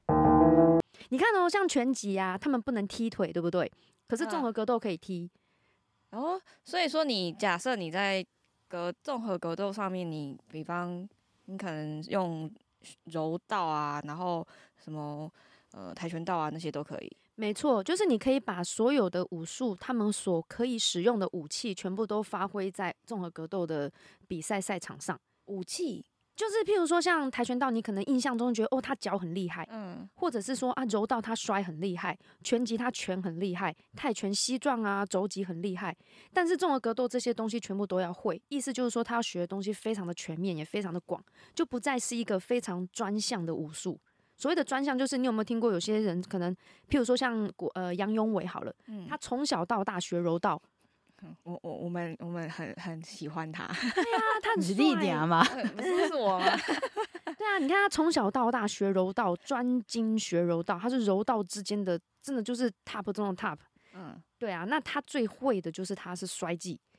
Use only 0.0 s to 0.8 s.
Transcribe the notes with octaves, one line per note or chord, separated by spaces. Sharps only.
D#2
D#2
E3
E3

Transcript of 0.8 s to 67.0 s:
你看哦，像拳击啊，他们不能踢腿，对不对？可是综合格斗可以踢。哦，所以说你假设你在格综合格斗上面，你比方你可能用。柔道啊，然后什么呃跆拳道啊，那些都可以。没错，就是你可以把所有的武术，他们所可以使用的武器，全部都发挥在综合格斗的比赛赛场上。武器。就是譬如说，像跆拳道，你可能印象中觉得哦，他脚很厉害，嗯，或者是说啊，柔道他摔很厉害，拳击他拳很厉害，泰拳膝撞啊，肘击很厉害。但是综合格斗这些东西全部都要会，意思就是说他要学的东西非常的全面，也非常的广，就不再是一个非常专项的武术。所谓的专项，就是你有没有听过有些人可能，譬如说像国呃杨永伟好了，嗯，他从小到大学柔道。我我我们我们很很喜欢他， 对啊，他很弟弟吗？不是我吗？对啊，你看他从小到大学柔道，专精学柔道，他是柔道之间的真的就是 top 中的 top。嗯，对啊，那他最会的就是他是摔技。